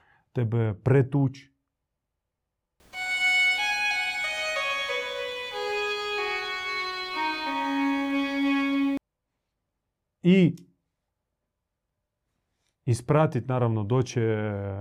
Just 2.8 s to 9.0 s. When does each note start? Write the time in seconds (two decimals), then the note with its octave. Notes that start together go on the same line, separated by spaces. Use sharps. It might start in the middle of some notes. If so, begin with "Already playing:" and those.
2.95 F#5
3.59 G#5
3.91 F#5
4.24 D#5
4.56 C#5
4.89 B4
5.53 G#4
6.18 F#4
7.14 D#4
7.46 C#4
8.12 C#4
8.44 C#4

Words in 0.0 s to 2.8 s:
tebe pretući.